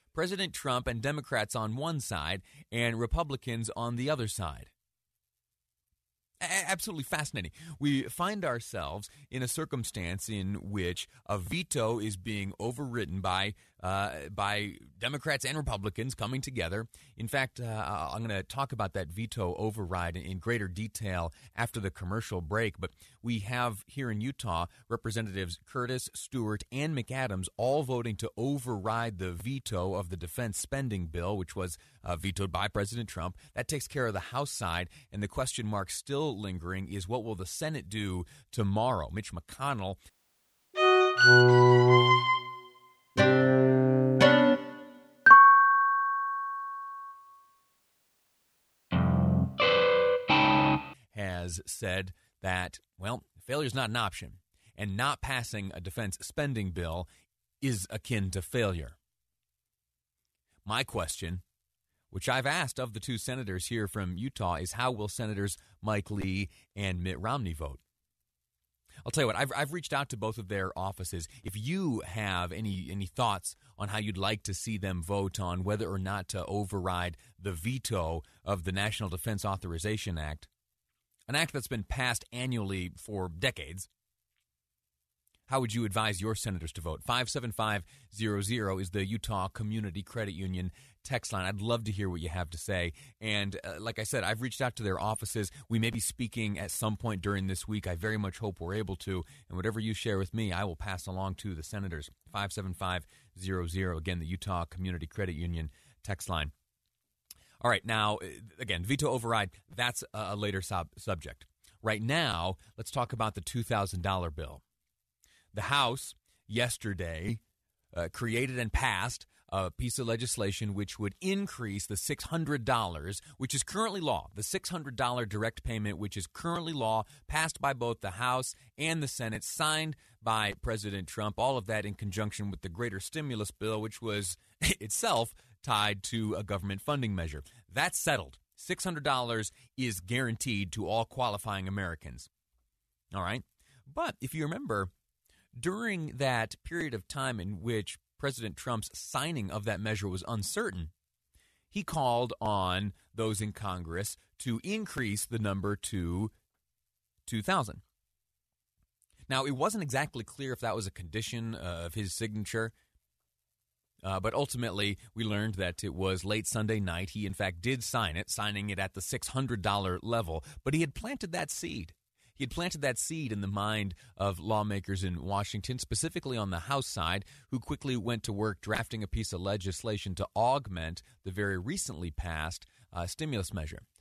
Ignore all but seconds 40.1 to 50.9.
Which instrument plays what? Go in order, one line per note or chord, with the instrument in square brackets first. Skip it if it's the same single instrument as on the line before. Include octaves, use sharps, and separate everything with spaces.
[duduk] F#4 [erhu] D#5
[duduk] B2 [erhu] F#6
[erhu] B5
C6
[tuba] C3 [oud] C4 D4 G4
[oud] B3 C#4 D4
[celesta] C#6 G6
[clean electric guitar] C2 F2
B4 C5 D5
C#2 C#4 D#4 G5 A5 B5